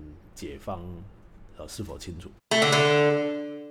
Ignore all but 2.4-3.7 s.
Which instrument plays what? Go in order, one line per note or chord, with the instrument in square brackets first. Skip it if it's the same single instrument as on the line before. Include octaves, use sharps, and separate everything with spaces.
[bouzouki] A3
D3
D3